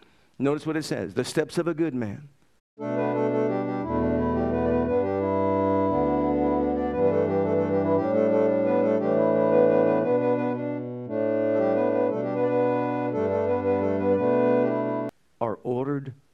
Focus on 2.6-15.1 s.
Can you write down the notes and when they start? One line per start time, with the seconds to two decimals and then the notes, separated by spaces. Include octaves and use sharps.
2.80 B2 A3 D4 A4
2.97 B3 B4
3.14 A3 A4
3.31 A3 A4
3.49 G3 G4
3.66 G3 G4
3.83 E2 B2 A3 D4 E4
4.00 D4
4.17 E4
4.34 G3 G4
4.52 B3 B4
4.64 D5
4.69 B3 B4
4.87 G2 G3 B3 D4 B4
5.03 G3 G4
5.20 E4
5.90 D2 D3 B3 D4
6.41 E4
6.58 D4
6.75 D4 D5
6.93 G2 E3 G3 B3 D4 B4
7.04 B4
7.10 A3 A4
7.27 G3 G4
7.44 A3 A4
7.57 A3 A4
7.70 G3 G4
7.83 E4
7.96 A2 G3 D4 G4
8.13 A3 A4
8.31 A3 A4
8.65 B3 B4
8.82 A3 A4
8.99 A2 E3 G3 A3 D4 G4
9.17 E4
9.34 E4
9.51 B3 B4
9.68 B3 B4
9.85 B3 B4
10.03 B2 B3 D4 B4
10.20 B3 B4
10.37 B3 B4
10.54 D4
11.06 A2 A3 D4
11.53 A4
11.58 G3 G4
11.75 B3 B4
11.92 B3 B4
12.09 B2 G3 A3 D4 A4
12.22 G3 G4
12.35 B3 B4
12.43 D5
12.48 B3 B4
13.13 G2 G3 A3 D4 A4
13.30 A3 A4
13.47 B3 B4
13.64 B3 B4
13.81 A3 A4
13.99 B3 B4
14.10 D5
14.16 B2 A3 B3 D4 B4
14.63 G4
14.68 E4
14.85 E4